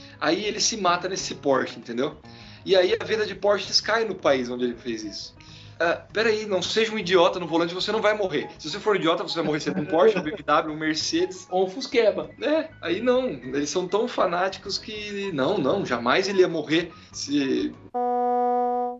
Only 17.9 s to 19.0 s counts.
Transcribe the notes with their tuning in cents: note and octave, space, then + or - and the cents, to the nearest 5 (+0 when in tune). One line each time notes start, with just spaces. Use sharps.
B3 -10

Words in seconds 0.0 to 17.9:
aí ele se mata nesse Porsche, entendeu? E aí a venda de Porsches cai no país onde ele fez isso. Ah, peraí, não seja um idiota no volante, você não vai morrer. Se você for um idiota, você vai morrer sendo um Porsche, um BMW, um Mercedes. Ou um Fusqueba. É, aí não. Eles são tão fanáticos que. Não, não, jamais ele ia morrer se,